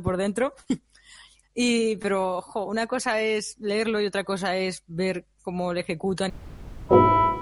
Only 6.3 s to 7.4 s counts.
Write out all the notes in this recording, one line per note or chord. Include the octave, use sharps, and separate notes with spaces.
G#2 B2 F#3 E4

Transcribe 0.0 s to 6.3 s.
por dentro. Y, pero, jo, una cosa es leerlo y otra cosa es ver cómo le ejecutan